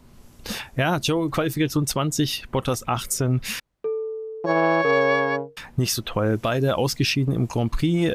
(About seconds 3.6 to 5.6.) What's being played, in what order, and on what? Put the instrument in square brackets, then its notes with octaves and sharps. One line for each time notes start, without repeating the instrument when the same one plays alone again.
[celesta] A4
[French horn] E3 [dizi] C#5
[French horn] C#3 [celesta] A#4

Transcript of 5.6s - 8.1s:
nicht so toll. Beide ausgeschieden im Grand Prix.